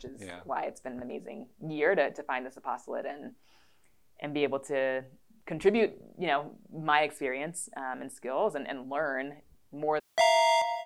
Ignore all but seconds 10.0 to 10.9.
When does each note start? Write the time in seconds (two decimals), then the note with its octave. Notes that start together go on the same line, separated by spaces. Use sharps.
10.18 E5 F5 A#5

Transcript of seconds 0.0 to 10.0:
is Yeah. why it's been an amazing year to, to find this apostolate and and be able to contribute, you know, my experience um, and skills and, and learn more